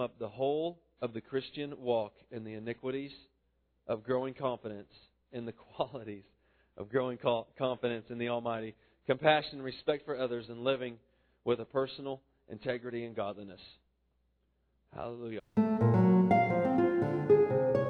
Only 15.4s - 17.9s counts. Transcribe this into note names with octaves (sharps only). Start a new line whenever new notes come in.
A3
A#2
F#3
F5
F3
C4
F4
D3
G#4
C3
C#5